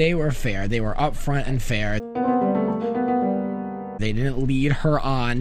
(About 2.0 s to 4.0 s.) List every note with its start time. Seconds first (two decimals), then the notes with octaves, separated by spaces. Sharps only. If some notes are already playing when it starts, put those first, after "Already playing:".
Already playing: A#3
2.15 B3
2.24 C4
2.28 B3
2.41 G3
2.55 A3
2.68 A3
2.82 A#3
2.95 B3
3.08 B3
3.22 G3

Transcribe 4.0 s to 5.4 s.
They didn't lead her on.